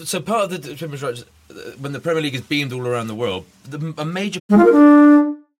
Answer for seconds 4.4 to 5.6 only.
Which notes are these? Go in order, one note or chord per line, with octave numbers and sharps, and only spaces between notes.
G#3
F4
A#4
D4